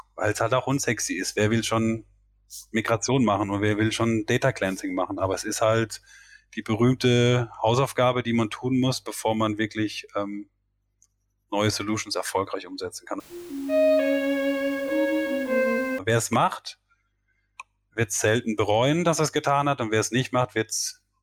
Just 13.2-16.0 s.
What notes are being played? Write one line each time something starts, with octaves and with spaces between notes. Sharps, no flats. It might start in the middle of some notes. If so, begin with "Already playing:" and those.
F4
C#4
D#5
C#5
D#4 C#5
D#4
C4
A#3 C5
A#3
C4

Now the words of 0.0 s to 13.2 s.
weil es halt auch unsexy ist. Wer will schon Migration machen und wer will schon Data Cleansing machen? Aber es ist halt die berühmte Hausaufgabe, die man tun muss, bevor man wirklich ähm, neue Solutions erfolgreich umsetzen kann.